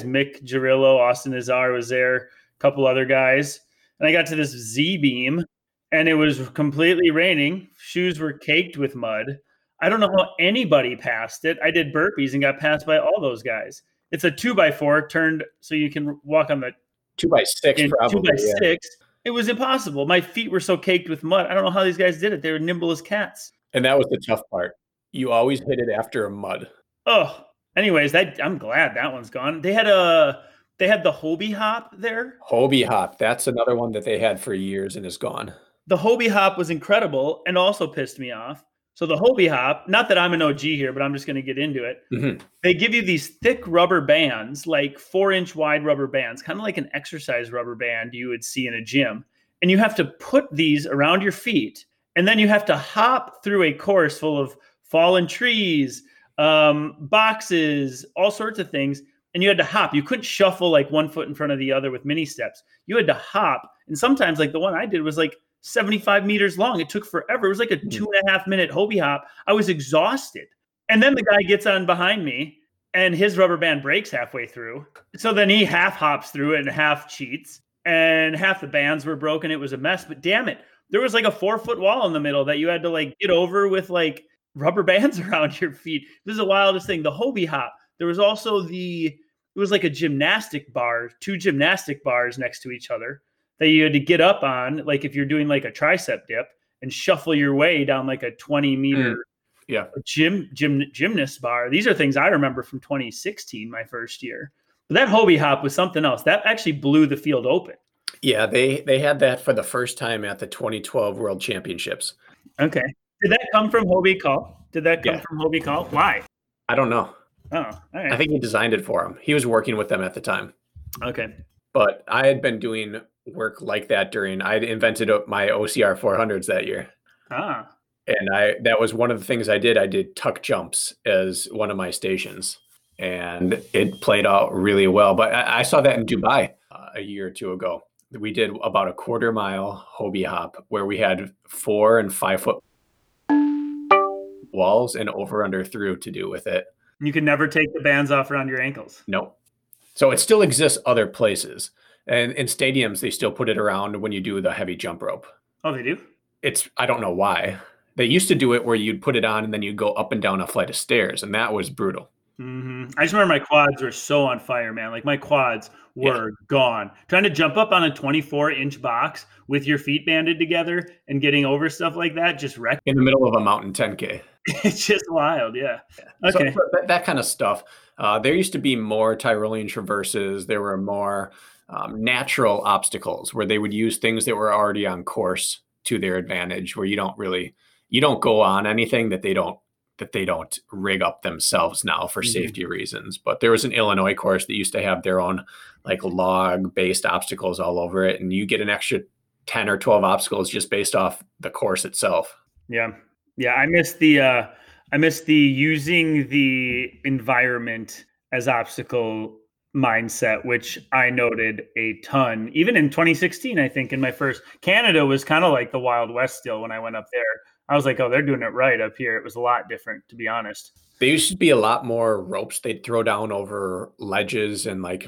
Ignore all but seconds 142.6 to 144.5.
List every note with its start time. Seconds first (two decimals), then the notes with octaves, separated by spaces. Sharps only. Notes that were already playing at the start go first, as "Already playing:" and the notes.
143.29 D4
143.91 G4 D5